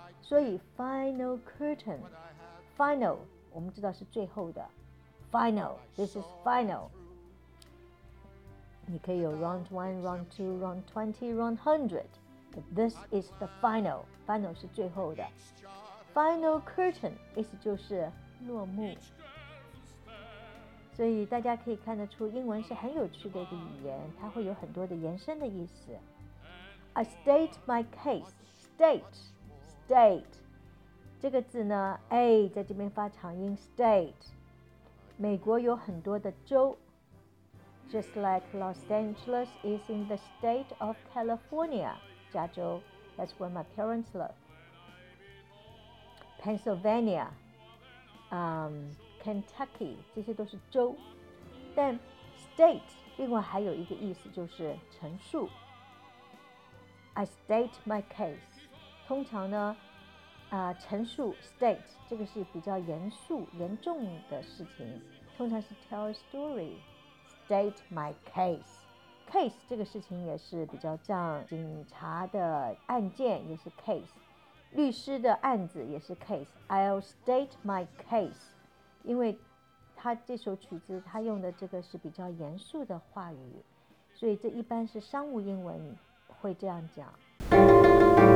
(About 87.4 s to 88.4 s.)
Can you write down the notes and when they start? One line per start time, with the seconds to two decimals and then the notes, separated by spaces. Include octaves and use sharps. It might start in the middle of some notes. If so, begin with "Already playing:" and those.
87.51 A2 G3 F4
87.68 F4
87.84 F4
88.00 F4
88.17 A2 G3 G4